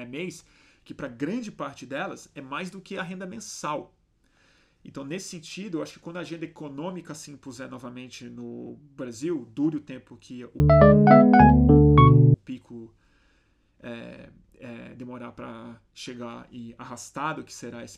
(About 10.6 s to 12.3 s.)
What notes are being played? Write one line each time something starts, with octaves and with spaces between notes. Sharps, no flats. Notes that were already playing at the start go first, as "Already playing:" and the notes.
Already playing: D2 D3
E5
G#3 D5
F#5
B3 E5
F#5
D2 G#5
D3
B2 C#6